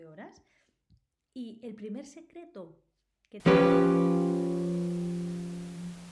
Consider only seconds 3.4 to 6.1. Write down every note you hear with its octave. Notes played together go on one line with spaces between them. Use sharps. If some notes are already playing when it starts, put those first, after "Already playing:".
F3 C#4 G4 B4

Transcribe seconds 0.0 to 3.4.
de horas. Y el primer secreto que